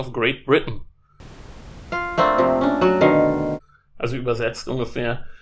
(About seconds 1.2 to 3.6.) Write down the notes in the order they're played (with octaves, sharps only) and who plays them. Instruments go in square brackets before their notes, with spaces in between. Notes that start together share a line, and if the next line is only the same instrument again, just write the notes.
[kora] F4 F5
A3 A#3 C4 D4
C3 F3
C#4 D4
F#3 F#4
B2 D3 D#3 F5